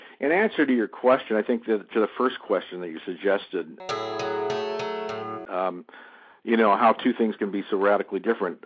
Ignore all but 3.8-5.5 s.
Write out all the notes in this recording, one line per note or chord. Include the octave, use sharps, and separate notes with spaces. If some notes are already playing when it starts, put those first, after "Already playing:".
Already playing: F#3
A2 E4 G#4
F#3
A3
F#3
A2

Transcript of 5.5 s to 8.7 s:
um, you know how two things can be so radically different.